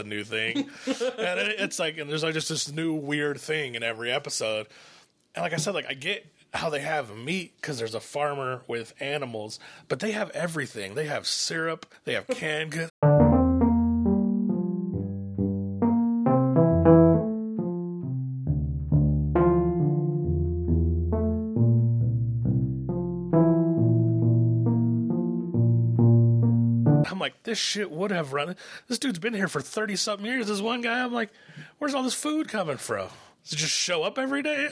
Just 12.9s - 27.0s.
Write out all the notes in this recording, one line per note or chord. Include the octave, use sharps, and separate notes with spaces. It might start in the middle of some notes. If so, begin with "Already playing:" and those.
D3 D4
E2 A#3
C4
A#3
G3
F3
G2
G2
A#3
C3 C4
E3 E4
F2
E3 E4
A3
F3
C3
D2
D2
E3 F3 F4
D3
E2
E2
A3
A#2
C2
C2
F3
E3 F3 E4
A#2
A#2
A#3
F3
A#2
A#2
A#3
D3 E3 D4